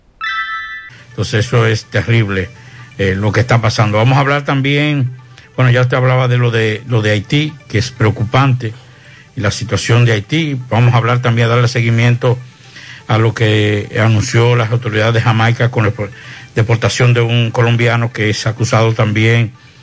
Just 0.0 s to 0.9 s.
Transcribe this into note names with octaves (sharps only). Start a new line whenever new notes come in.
E6 G6 A6 B6